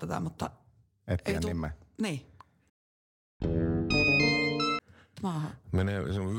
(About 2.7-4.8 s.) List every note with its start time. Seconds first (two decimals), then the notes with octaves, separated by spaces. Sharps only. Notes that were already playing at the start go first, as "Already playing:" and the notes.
3.42 G1 E2
3.90 G1 D3 D#6
4.08 C#3
4.20 D3 A#3 C6
4.60 E6